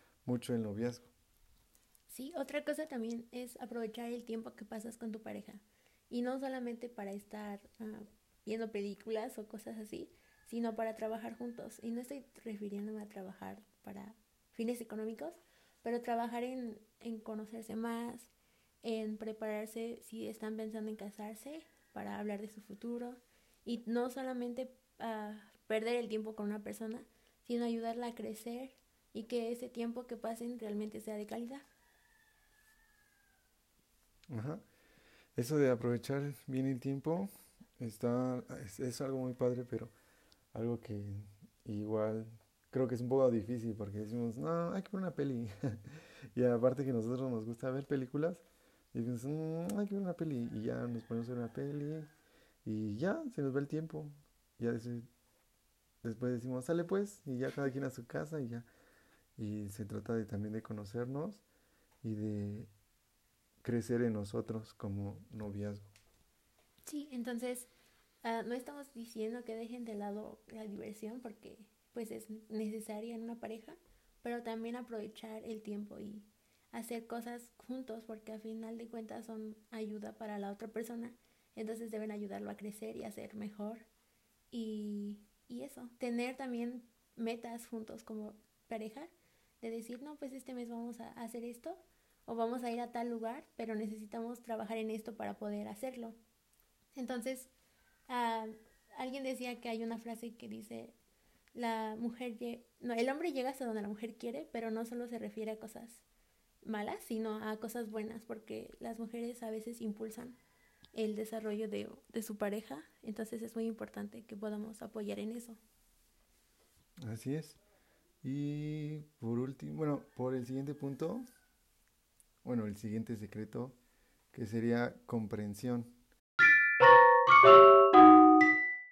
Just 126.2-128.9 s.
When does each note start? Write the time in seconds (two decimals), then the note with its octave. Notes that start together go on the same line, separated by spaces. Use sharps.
126.39 F6 A6 B6 D7
126.80 B4 C5 A#5 C#6 A6 A#6
127.27 C#6 D6 F6 C#7
127.43 G4 C#5 E5 C#6 E6 F7
127.93 D#4 F#4 F#5 D#6
128.41 B6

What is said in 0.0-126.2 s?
mucho el noviazgo. Sí, otra cosa también es aprovechar el tiempo que pasas con tu pareja. Y no solamente para estar ah, viendo películas o cosas así, sino para trabajar juntos. Y no estoy refiriéndome a trabajar para fines económicos, pero trabajar en, en conocerse más, en prepararse si están pensando en casarse, para hablar de su futuro. Y no solamente a perder el tiempo con una persona, sino ayudarla a crecer y que ese tiempo que pasen realmente sea de calidad. Ajá. Eso de aprovechar bien el tiempo está es, algo muy padre, pero algo que igual creo que es un poco difícil porque decimos, no, hay que ver una peli. y aparte que nosotros nos gusta ver películas, y decimos, mm, hay que ver una peli. Y ya nos ponemos a ver una peli y ya se nos va el tiempo. Ya después decimos, sale pues, y ya cada quien a su casa y ya. Y se trata de también de conocernos y de crecer en nosotros como noviazgo. Sí, entonces ah, no estamos diciendo que dejen de lado la diversión porque pues es necesaria en una pareja, pero también aprovechar el tiempo y hacer cosas juntos porque al final de cuentas son ayuda para la otra persona, entonces deben ayudarlo a crecer y a ser mejor y, y eso, tener también metas juntos como pareja, de decir, no, pues este mes vamos a hacer esto o vamos a ir a tal lugar, pero necesitamos trabajar en esto para poder hacerlo. Entonces, ah, alguien decía que hay una frase que dice, la mujer, no, el hombre llega hasta donde la mujer quiere, pero no solo se refiere a cosas malas, sino a cosas buenas, porque las mujeres a veces impulsan el desarrollo de, de su pareja, entonces es muy importante que podamos apoyar en eso. Así es. Y por último, bueno, por el siguiente punto, bueno, el siguiente secreto, que sería comprensión.